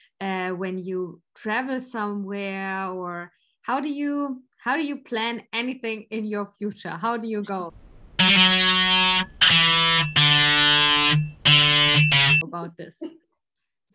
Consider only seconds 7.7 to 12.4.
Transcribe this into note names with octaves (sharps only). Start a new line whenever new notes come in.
F#3
G3
F#3
E3
D3
D3
C#3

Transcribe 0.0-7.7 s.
uh, when you travel somewhere or how do you how do you plan anything in your future how do you go